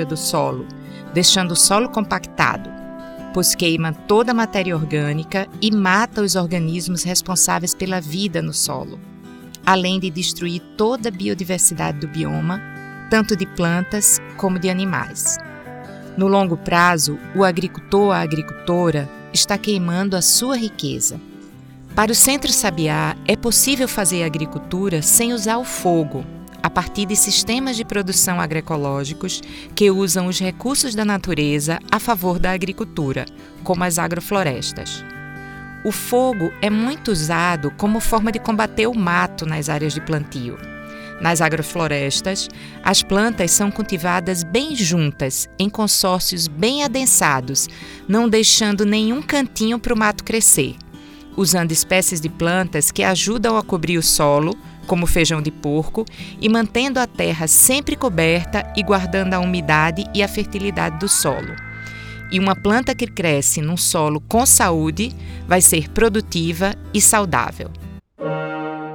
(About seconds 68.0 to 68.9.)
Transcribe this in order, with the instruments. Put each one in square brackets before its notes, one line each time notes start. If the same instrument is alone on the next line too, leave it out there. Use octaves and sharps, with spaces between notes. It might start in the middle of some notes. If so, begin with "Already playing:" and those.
[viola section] D#3 [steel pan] C#5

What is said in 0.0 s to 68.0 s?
do solo, deixando o solo compactado, pois queima toda a matéria orgânica e mata os organismos responsáveis pela vida no solo, além de destruir toda a biodiversidade do bioma tanto de plantas como de animais. No longo prazo, o agricultor ou a agricultora está queimando a sua riqueza. Para o Centro Sabiá, é possível fazer agricultura sem usar o fogo, a partir de sistemas de produção agroecológicos que usam os recursos da natureza a favor da agricultura, como as agroflorestas. O fogo é muito usado como forma de combater o mato nas áreas de plantio. Nas agroflorestas, as plantas são cultivadas bem juntas, em consórcios bem adensados, não deixando nenhum cantinho para o mato crescer, usando espécies de plantas que ajudam a cobrir o solo, como feijão de porco, e mantendo a terra sempre coberta e guardando a umidade e a fertilidade do solo. E uma planta que cresce num solo com saúde vai ser produtiva e saudável.